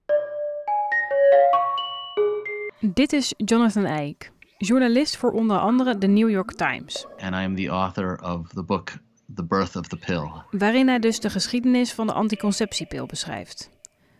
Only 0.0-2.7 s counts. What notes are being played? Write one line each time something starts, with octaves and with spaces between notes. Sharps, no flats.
D5
G#5
A#6
C#5
F5
C#6
F#7
G#4
C7